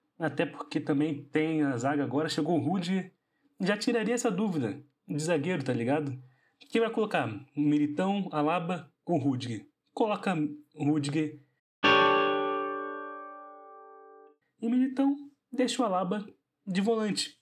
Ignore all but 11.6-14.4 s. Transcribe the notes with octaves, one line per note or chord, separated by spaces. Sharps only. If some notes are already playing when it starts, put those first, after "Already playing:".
D4 G4 A4 C#5